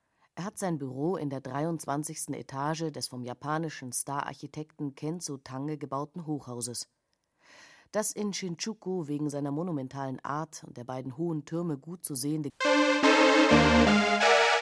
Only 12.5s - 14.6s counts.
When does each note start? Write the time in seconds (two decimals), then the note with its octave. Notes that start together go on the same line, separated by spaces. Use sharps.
12.60 D4 C5
13.03 C#4 D#4 A4 C5
13.49 D#2 A#3 D4 C5
13.87 G#3 F5
14.20 A#4 D5 E5 F#5 G#5